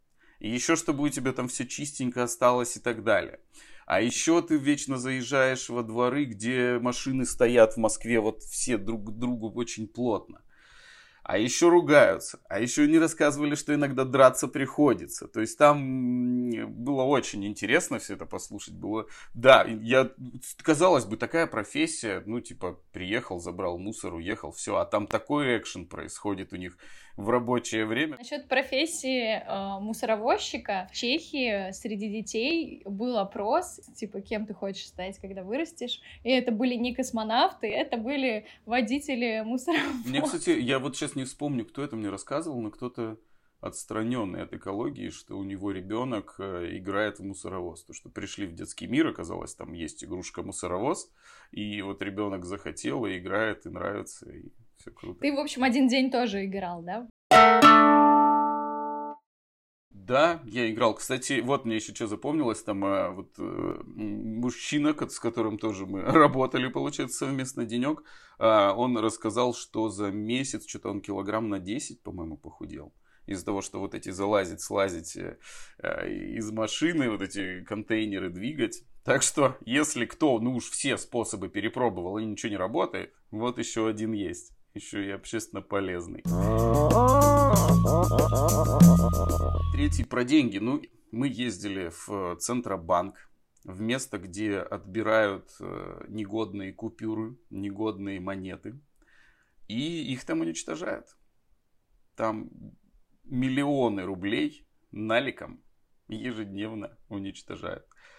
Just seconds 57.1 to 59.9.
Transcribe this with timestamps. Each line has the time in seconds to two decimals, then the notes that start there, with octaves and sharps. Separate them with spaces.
57.31 A3 A#4 E5 F#5
57.62 A3 D4